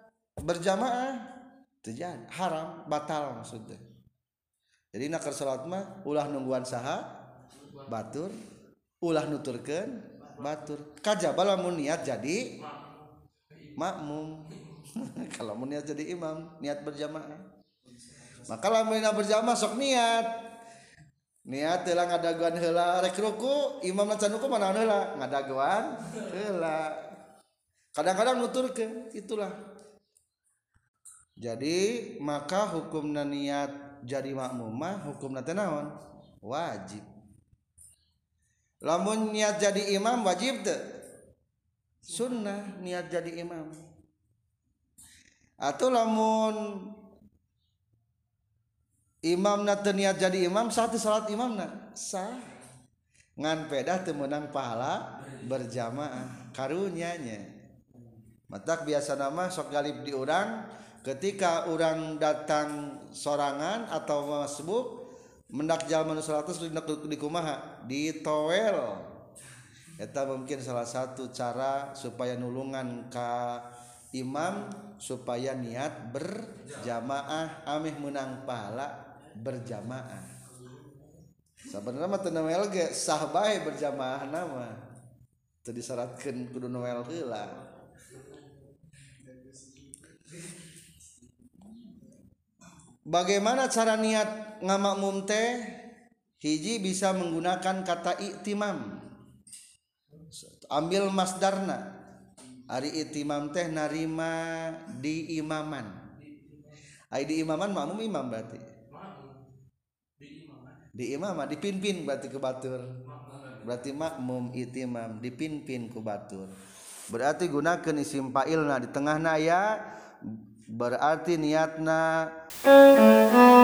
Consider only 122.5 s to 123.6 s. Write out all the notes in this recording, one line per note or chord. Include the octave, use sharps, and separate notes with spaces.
C#4
A3
B3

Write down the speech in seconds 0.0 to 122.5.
berjamaah terjadi haram batal maksudnya jadi nakar salat mah ulah nungguan saha? Batur. Ulah nuturkan batur. Kajabal lamun niat jadi makmum. Kalau mau niat jadi imam niat berjamaah. Maka lamun berjamaah sok niat. Niat telah ngadaguan hela rek ruku imam nacanuku mana hela ngadaguan hela kadang-kadang nutur ke itulah. Jadi maka hukum niat jadi makmumah hukum nanti naon? Wajib. Lamun niat jadi imam wajib tuh sunnah niat jadi imam. Atau lamun Imam na niat jadi imam satu salat imam na sah. Ngan pedah temenang pahala berjamaah karunyanya matak biasa nama sok galib di orang ketika orang datang sorangan atau masbuk mendak jalan seratus di kumaha? Di towel Eta mungkin salah satu cara supaya nulungan ka imam supaya niat berjamaah amih menang pahala berjamaah sebenarnya mah teu noel ge sah bae berjamaah nama teu disyaratkeun kudu noel heula Bagaimana cara niat ngamakmum teh? Hiji bisa menggunakan kata iktimam. Ambil masdarna. Ari iktimam teh narima di imaman. Ai di imaman makmum imam berarti? Di imam dipimpin berarti ke batur. Berarti makmum itimam dipimpin ku batur. Berarti gunakan isim fa'ilna di tengah naya berarti niatna